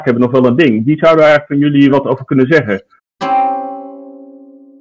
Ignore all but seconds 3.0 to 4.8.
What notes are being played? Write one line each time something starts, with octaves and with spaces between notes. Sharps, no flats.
C4 C#4 E4 G4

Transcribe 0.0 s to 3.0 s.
hebben nog wel een ding. Die zouden eigenlijk van jullie wat over kunnen zeggen.